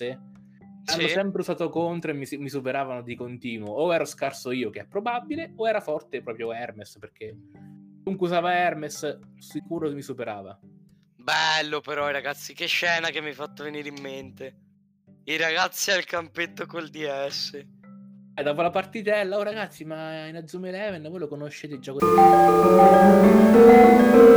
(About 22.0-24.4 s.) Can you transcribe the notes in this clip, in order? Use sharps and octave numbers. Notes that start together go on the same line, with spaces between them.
F3 A4
G5
D5
A4
F#3 A4
G3 G5
D5
G#3
A4
A3 G4
D5
B3 A#4
F#5
B3 G4
D5
C4 A#4